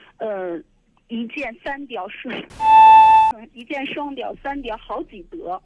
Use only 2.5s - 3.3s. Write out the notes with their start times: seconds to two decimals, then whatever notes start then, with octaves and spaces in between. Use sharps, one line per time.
2.62 A5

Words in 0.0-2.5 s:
呃，一箭三雕是